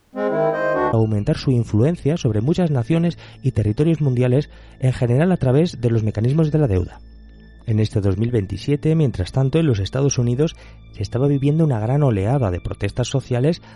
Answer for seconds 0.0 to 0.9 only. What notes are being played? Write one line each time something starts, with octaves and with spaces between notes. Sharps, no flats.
G#3 C4
D#3 E4
C5 D#5
D2 D4 F#4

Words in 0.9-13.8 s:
aumentar su influencia sobre muchas naciones y territorios mundiales, en general a través de los mecanismos de la deuda. En este 2027, mientras tanto, en los Estados Unidos se estaba viviendo una gran oleada de protestas sociales